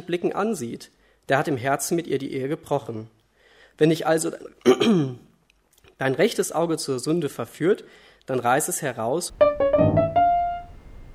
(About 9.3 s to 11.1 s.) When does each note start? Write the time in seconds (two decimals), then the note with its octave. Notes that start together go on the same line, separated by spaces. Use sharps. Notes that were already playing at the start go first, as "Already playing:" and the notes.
9.41 D5
9.60 C#5
9.73 D5
9.78 A1 G2 D#3 D#5
9.97 E5
10.16 F5